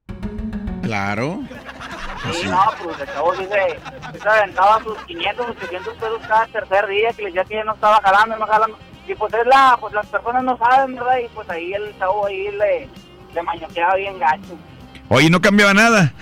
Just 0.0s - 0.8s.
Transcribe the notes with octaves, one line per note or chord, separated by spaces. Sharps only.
F#3
G#3
A3
G#3
F#3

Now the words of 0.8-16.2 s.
Claro. Sí, no, pues el chavo sí se, aventaba sus 500, 800 pesos cada tercer día, que decía que ya no estaba jalando, no jalando. Y pues es la, pues las personas no saben, ¿verdad? Y pues ahí el chavo ahí le, le mañoteaba bien gacho. Oye, no cambiaba nada.